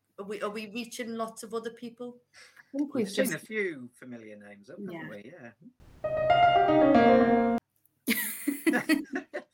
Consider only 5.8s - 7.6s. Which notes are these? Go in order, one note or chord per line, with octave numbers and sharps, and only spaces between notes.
D#5
D#5
F5
F5
G4
D#4
C#4
A#3
C4
A#3